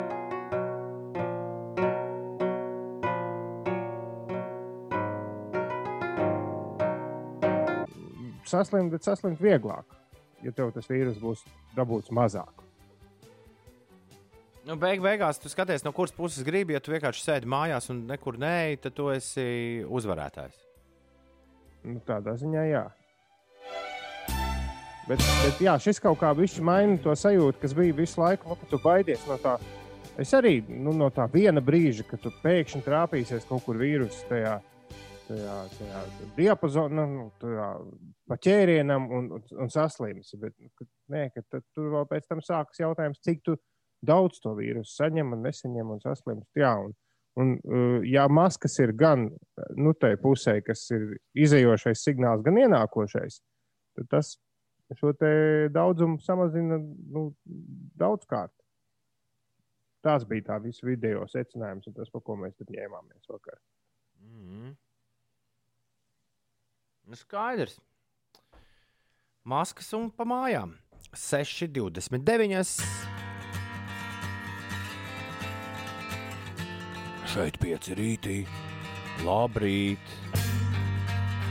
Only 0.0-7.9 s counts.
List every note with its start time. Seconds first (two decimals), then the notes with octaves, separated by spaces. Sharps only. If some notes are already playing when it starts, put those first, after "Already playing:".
Already playing: B2 F#3 F4
0.10 G#4
0.31 F#4
0.52 B2 F#3
1.15 A#2 F3
1.77 B2 F#3 A#4
2.40 B2 F#3
3.03 A#2 F3 B4
3.66 A#2 F#3 C#5
4.29 B2 F#3
4.91 G#2 F#3 B4
5.53 B2 F#3 A#4
5.70 B4
5.85 G#4
6.01 F4
6.17 G#2 D#3 F#3
6.80 B2 F#3 D#4
7.42 G#2 D#3 F#3 D#4
7.67 F4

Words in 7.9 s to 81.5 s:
saslimt, bet saslimt vieglāk, ja tev tas vīrus būs dabūts mazāk. Nu, beig, beigās tu skaties, no kuras puses gribi. Ja tu vienkārši sēdi mājās un nekur neej, tad tu esi uzvarētājs. Nu, tādā ziņā, jā. Bet, bet jā, šis kaut kā viņš maina to sajūtu, kas bija visu laiku, nu, kad tu baidies no tā. Es arī nu, no tā viena brīža, kad tu pēkšņi trāpīsies kaut kur vīrusu tajā, tajā, tajā diapazonā, nu, tajā pa ķērienam un, un, un saslimsi. Bet kad, nē, tad, tur vēl pēc tam sākas jautājums, cik tu daudz to vīrusu saņem un nesaņem un saslimst. Jā, un, un, ja maskas ir gan nu, tai pusē, kas ir izējošais signāls, gan ienākošais, tad tas šo daudzumu samazina nu, daudzkārt. Tas bija tā visu video secinājums, un tas, par ko mēs ņēmāmies vakar. Mm -hmm. Nu, skaidrs. Maskas un pa mājām. 6,29. Šeit pieci rītī. Labrīt!